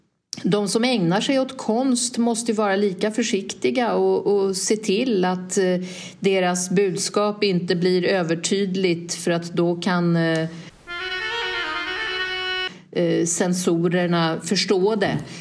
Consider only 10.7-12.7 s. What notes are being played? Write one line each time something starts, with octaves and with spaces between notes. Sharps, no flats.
F4
F#4
F#4
A4
A#4
F#4
F4
D#4
F4
F#4
A4
F#4
F#4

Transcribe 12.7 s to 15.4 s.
eh sensorerna förstå det.